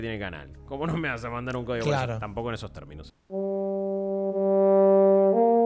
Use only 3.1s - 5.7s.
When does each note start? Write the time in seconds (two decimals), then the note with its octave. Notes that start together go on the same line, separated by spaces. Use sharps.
3.32 G3
4.32 G3
5.33 A#3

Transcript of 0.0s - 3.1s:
que tiene el canal. ¿Cómo no me vas a mandar un código? por Claro. eso? Tampoco en esos términos,